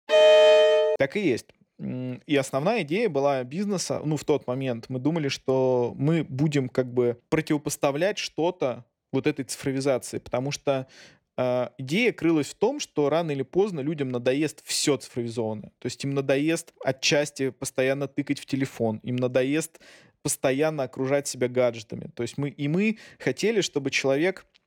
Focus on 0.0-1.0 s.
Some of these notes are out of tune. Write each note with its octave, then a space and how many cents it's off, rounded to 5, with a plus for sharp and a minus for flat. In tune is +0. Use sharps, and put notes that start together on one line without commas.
A4 +0 D#5 -5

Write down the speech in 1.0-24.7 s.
Так и есть. И основная идея была бизнеса, ну, в тот момент мы думали, что мы будем как бы противопоставлять что-то вот этой цифровизации, потому что э, идея крылась в том, что рано или поздно людям надоест все цифровизованное. То есть им надоест отчасти постоянно тыкать в телефон, им надоест постоянно окружать себя гаджетами. То есть мы и мы хотели, чтобы человек